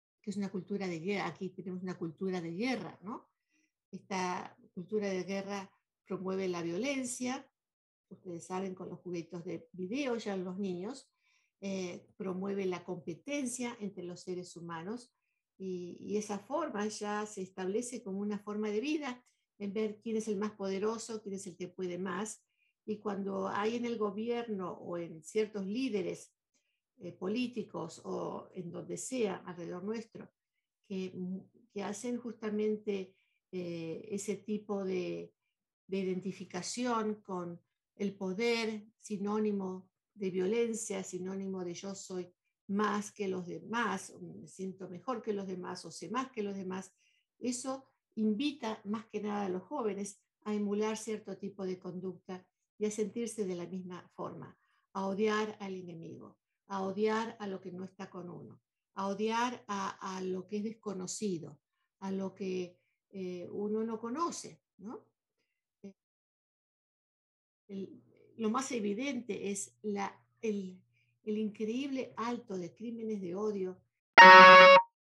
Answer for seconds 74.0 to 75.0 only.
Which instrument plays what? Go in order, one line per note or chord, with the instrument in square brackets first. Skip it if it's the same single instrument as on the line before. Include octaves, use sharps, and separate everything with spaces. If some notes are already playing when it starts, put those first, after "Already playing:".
[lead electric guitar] C#5 A#5